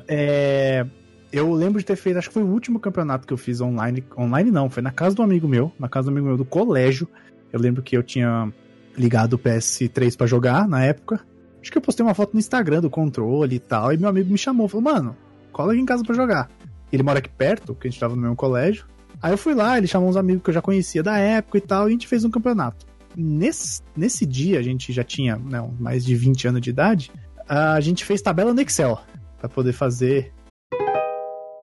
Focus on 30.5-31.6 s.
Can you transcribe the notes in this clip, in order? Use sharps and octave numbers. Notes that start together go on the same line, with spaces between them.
B4
G#4
G5
D#5